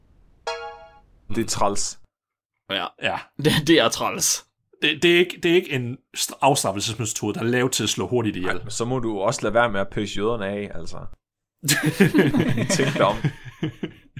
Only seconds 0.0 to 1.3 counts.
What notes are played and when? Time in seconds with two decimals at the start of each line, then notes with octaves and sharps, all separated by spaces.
0.47 A#4 E5 G#5 C#6 F6